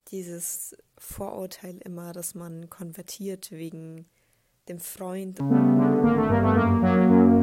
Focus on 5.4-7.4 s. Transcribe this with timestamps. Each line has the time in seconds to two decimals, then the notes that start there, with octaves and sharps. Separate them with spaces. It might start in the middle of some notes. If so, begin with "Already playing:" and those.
Already playing: C#3
5.49 G3 A3 B3
5.76 D3
6.02 G#1 A#3
6.16 A3
6.29 G2 A#3
6.42 A3 B3
6.55 F#2 A#3
6.82 F#3
7.09 F#2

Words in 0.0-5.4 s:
dieses Vorurteil immer, dass man konvertiert wegen dem Freund